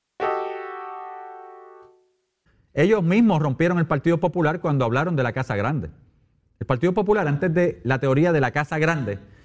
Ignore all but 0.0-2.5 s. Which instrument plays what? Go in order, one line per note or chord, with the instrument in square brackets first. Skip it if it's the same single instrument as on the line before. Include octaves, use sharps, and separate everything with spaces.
[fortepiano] F#4 G4 A4 D#5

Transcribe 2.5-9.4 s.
Ellos mismos rompieron el Partido Popular cuando hablaron de la Casa Grande. El Partido Popular, antes de la teoría de la Casa Grande,